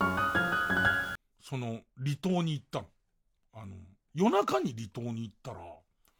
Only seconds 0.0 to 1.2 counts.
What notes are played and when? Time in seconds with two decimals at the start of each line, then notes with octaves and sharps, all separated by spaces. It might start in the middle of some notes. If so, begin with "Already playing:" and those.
0.01 F#2 C#6 F6
0.17 D#6 F#6
0.35 F3 F6 G#6
0.52 D#6 F#6
0.70 F#2 G#6
0.77 F#6
0.85 F6 G#6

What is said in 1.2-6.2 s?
その、離島に行ったの。あの、夜中に離島に行ったら、